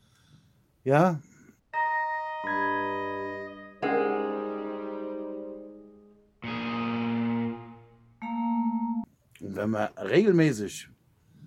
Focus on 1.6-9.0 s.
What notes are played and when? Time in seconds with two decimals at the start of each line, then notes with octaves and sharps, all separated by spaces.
1.74 D#5 A#5 A#6
2.44 G2 B5 G#6
3.82 G3 G#3 C#4 D#4 A#4 C5 F#5
6.44 A#2 G#4
8.22 A3 A#3 F5 A#5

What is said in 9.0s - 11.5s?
wenn man regelmäßig